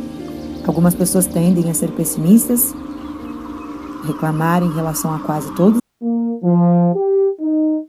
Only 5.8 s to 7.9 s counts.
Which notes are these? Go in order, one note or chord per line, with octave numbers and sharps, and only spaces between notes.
A#3
F3
G4
D#4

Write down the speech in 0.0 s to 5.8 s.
Algumas pessoas tendem a ser pessimistas, reclamar em relação a quase todos